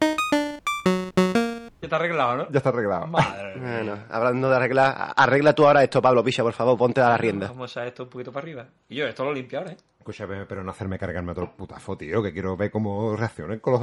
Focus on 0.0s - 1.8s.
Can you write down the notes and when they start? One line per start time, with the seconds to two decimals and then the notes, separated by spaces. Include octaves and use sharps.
0.02 D#4
0.18 D#6
0.32 D4
0.67 D6
0.86 F#3
1.18 F#3
1.35 A#3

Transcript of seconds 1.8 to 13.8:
ya está arreglado, ¿no? Ya está arreglado. Madre mía. Bueno, hablando de arreglar, arregla tú ahora esto, Pablo, picha, por favor, ponte a la rienda. Vamos a echar esto un poquito para arriba. Y yo, esto lo limpio ahora, ¿eh? Escúchame, pero no hacerme cargarme otro putazo, tío, que quiero ver cómo reaccionen con los